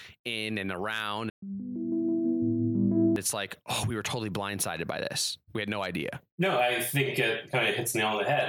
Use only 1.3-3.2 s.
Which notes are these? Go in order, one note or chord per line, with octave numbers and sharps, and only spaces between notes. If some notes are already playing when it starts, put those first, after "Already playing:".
G3
B3
E4
E4
E4
B3
A2
A2
G3
E4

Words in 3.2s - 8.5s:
It's like, oh, we were totally blindsided by this. We had no idea. No, I think it kind of hits the nail on the head.